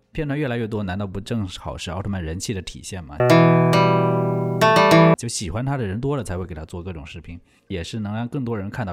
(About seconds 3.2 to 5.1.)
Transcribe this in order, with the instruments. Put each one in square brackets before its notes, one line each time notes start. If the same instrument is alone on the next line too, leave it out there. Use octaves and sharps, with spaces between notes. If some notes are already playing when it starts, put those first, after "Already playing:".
Already playing: [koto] B2
E3
G3
A3
G3
E3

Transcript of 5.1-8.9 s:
就喜欢他的人多了，才会给他做各种视频，也是能让更多人看到。